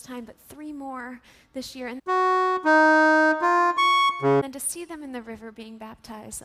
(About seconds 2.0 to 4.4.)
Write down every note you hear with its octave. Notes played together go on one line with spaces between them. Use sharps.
F#4
D#4
F4
C#6
C#3